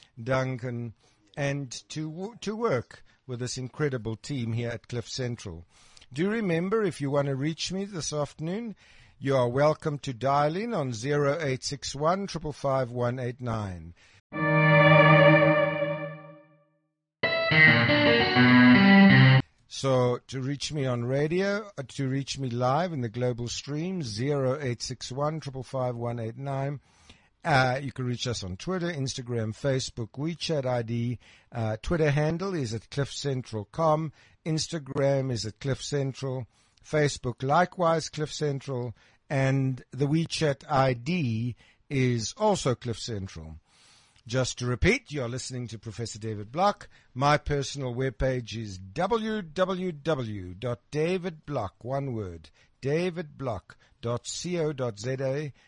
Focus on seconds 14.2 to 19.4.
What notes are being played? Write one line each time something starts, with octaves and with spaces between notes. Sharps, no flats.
D#3 D5
E5
D#3
A#2
D4
A#3
F#4
B2
G3
C3